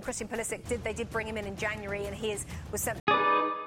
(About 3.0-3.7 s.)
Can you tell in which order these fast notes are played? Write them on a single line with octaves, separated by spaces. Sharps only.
G#4 D5 B4 D#4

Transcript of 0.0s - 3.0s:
Christian Pulisic did they did bring him in in January, and he is, was sent